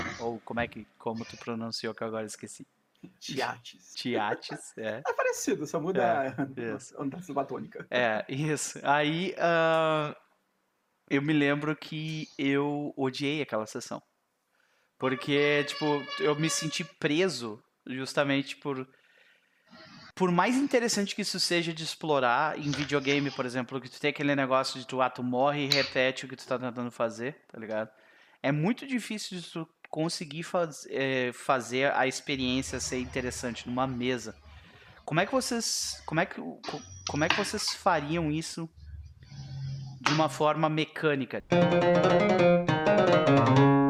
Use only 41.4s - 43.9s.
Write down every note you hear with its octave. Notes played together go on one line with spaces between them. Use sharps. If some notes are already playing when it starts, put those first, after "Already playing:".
F3
D#3
F3
F3
D#3
F#3
F3
G#3
F#3
F3
D#3
G#3
F#3
F3
D#3
C#3
A#2
C3
C#3